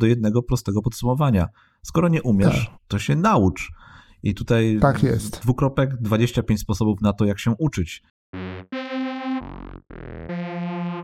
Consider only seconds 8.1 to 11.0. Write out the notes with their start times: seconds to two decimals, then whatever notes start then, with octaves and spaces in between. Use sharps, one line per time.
8.33 F#2
8.72 C4
9.41 F#1
9.90 E1
10.29 F3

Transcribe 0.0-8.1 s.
do jednego prostego podsumowania. Skoro nie umiesz, to się naucz. I tutaj Tak jest. dwukropek, 25 sposobów na to, jak się uczyć.